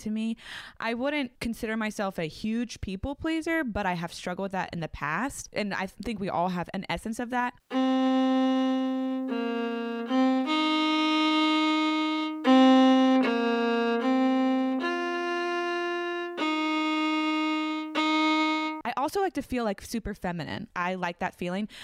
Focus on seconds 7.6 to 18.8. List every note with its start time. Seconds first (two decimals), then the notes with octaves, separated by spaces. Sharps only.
7.71 C4
9.28 A#3
10.07 C4
10.47 D#4
12.44 C4
13.23 A#3
14.01 C4
14.81 F4
16.38 D#4
17.95 D#4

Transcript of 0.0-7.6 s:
to me, I wouldn't consider myself a huge people pleaser, but I have struggled with that in the past. And I think we all have an essence of that.